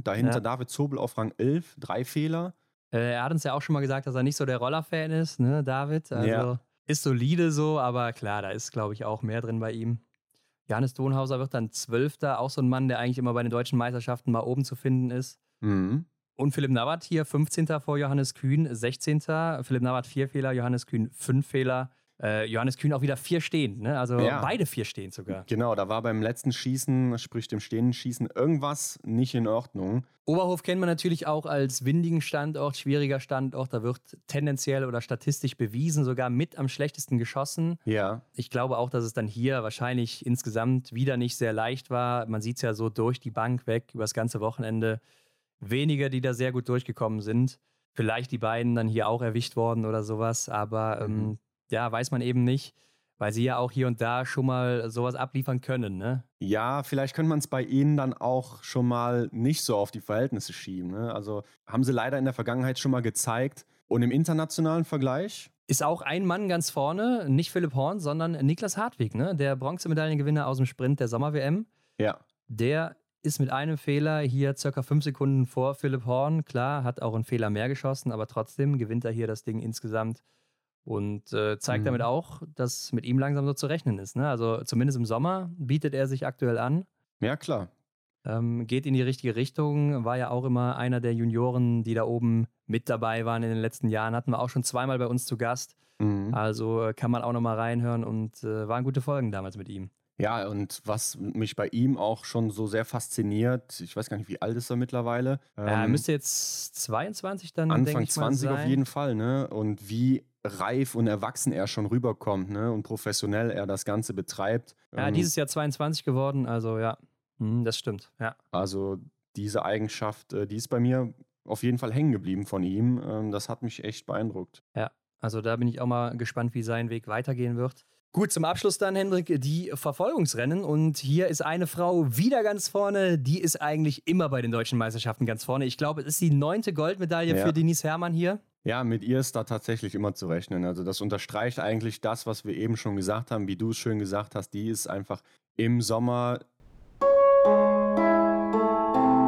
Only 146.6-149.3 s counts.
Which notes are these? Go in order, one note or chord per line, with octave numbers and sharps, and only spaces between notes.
C#5
G#3
E4
A3
C3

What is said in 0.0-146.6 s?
Dahinter ja. David Zobel auf Rang 11, drei Fehler. Äh, er hat uns ja auch schon mal gesagt, dass er nicht so der Roller-Fan ist, ne, David. Also ja. ist solide so, aber klar, da ist, glaube ich, auch mehr drin bei ihm. Johannes Donhauser wird dann Zwölfter, auch so ein Mann, der eigentlich immer bei den deutschen Meisterschaften mal oben zu finden ist. Mhm. Und Philipp Navrat hier 15. vor Johannes Kühn, 16. Philipp Navrat vier Fehler, Johannes Kühn fünf Fehler. Äh, Johannes Kühn auch wieder vier stehend, ne? Also ja. beide vier stehend sogar. Genau, da war beim letzten Schießen, sprich dem stehenden Schießen, irgendwas nicht in Ordnung. Oberhof kennt man natürlich auch als windigen Standort, schwieriger Standort. Da wird tendenziell oder statistisch bewiesen, sogar mit am schlechtesten geschossen. Ja. Ich glaube auch, dass es dann hier wahrscheinlich insgesamt wieder nicht sehr leicht war. Man sieht es ja so durch die Bank weg über das ganze Wochenende. Weniger, die da sehr gut durchgekommen sind. Vielleicht die beiden dann hier auch erwischt worden oder sowas, aber ähm, mhm. ähm, ja, weiß man eben nicht, weil sie ja auch hier und da schon mal sowas abliefern können, ne? Ja, vielleicht könnte man es bei ihnen dann auch schon mal nicht so auf die Verhältnisse schieben. Ne? Also haben sie leider in der Vergangenheit schon mal gezeigt. Und im internationalen Vergleich ist auch ein Mann ganz vorne, nicht Philipp Horn, sondern Niklas Hartwig, ne? der Bronzemedaillengewinner aus dem Sprint der Sommer-WM. Ja. Der ist mit einem Fehler hier circa fünf Sekunden vor Philipp Horn. Klar, hat auch einen Fehler mehr geschossen, aber trotzdem gewinnt er hier das Ding insgesamt und äh, zeigt mhm. damit auch, dass mit ihm langsam so zu rechnen ist. Ne? Also zumindest im Sommer bietet er sich aktuell an. Ja, klar. Ähm, geht in die richtige Richtung, war ja auch immer einer der Junioren, die da oben mit dabei waren in den letzten Jahren. Hatten wir auch schon zweimal bei uns zu Gast. Mhm. Also äh, kann man auch nochmal reinhören und äh, waren gute Folgen damals mit ihm. Ja, und was mich bei ihm auch schon so sehr fasziniert, ich weiß gar nicht, wie alt ist er mittlerweile. Ähm, er müsste jetzt 22 dann. Anfang 20 auf jeden Fall, ne? Und wie reif und erwachsen er schon rüberkommt ne? und professionell er das Ganze betreibt. Ja, ähm, dieses Jahr 22 geworden, also ja, hm, das stimmt. Ja. Also diese Eigenschaft, äh, die ist bei mir auf jeden Fall hängen geblieben von ihm. Ähm, das hat mich echt beeindruckt. Ja, also da bin ich auch mal gespannt, wie sein Weg weitergehen wird. Gut, zum Abschluss dann, Hendrik, die Verfolgungsrennen. Und hier ist eine Frau wieder ganz vorne. Die ist eigentlich immer bei den deutschen Meisterschaften ganz vorne. Ich glaube, es ist die neunte Goldmedaille ja. für Denise Herrmann hier. Ja, mit ihr ist da tatsächlich immer zu rechnen. Also das unterstreicht eigentlich das, was wir eben schon gesagt haben, wie du es schön gesagt hast. Die ist einfach im Sommer